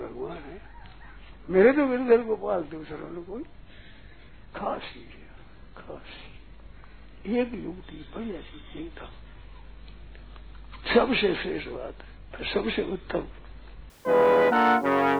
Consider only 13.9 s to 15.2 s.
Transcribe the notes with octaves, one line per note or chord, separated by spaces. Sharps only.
E2 G2 F3 G#3 B4
A#3 D4 F4 A4 A#4 F#5
F#2 C#3